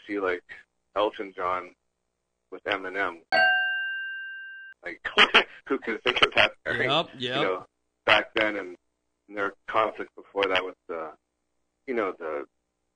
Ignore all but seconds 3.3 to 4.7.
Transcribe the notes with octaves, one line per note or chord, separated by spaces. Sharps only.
E5 F#5 G6 F7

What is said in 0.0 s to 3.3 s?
see like Elton John with Eminem.